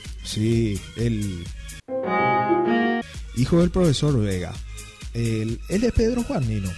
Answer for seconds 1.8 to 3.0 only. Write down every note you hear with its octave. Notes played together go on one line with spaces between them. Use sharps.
C4
F#3 G#3
C3
C3
F4
G#3 A#3
F#4